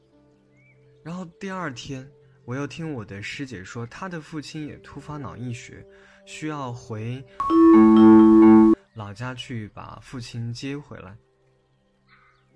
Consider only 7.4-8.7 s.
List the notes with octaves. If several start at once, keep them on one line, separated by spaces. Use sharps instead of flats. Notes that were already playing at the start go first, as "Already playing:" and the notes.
Already playing: C#6
E4
A3
E4
E4
A3